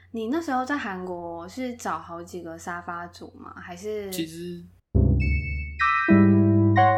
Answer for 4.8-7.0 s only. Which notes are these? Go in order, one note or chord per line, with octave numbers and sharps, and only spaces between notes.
C#2 G2 C3
D2 C#7 E7
D6 E6 G6 A#6 B6 D#7
G#2 G3 E4
C#5 F#5 C6 A#6